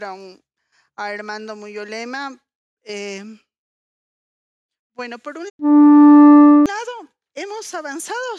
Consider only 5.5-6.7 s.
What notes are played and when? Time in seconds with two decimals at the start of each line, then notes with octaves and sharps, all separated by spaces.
5.62 D4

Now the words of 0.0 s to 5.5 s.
a, un, a Armando Muyolema. Em, bueno, por un